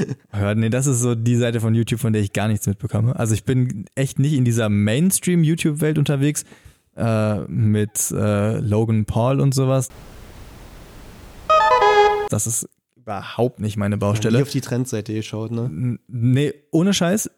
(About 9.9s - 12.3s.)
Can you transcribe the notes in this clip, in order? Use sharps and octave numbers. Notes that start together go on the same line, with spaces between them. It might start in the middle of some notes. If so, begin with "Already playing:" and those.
D#5
A5
B4
G#4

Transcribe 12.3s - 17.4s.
Das ist überhaupt nicht meine Baustelle. auf die Trendseite geschaut, ne? Nee, ohne Scheiß.